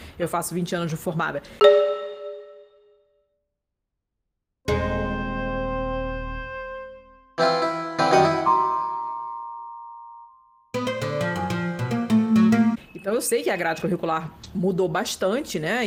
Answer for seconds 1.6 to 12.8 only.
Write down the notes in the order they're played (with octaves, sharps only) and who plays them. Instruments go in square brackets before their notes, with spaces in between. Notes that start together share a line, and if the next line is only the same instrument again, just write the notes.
[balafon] G#4 D5
[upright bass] D#1 [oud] G#3 D#4 [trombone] C4 [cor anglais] C5
[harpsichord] E3 C4 E4 F4
E4
D3 E3 C4 B4
F#2 D#3 G3 D#5 F#5 D#6
E4
[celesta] A#5 C6 D6
[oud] B3
C5
D3
F3
F#2
F3
B2
A#3
A3
F#3
A#3